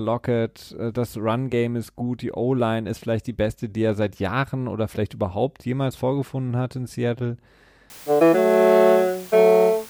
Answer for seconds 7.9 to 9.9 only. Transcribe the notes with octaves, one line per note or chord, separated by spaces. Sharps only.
D3
E3
F#3 A3
F#3 A3